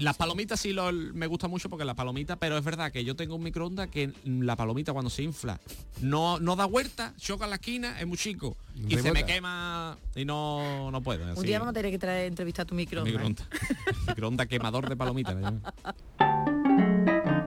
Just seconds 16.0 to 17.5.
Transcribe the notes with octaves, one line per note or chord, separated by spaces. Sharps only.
D2 G4 A5
D4
C#4 G4
F#3 G#3 A3
E4 D#5 B5
F2 D3 D#4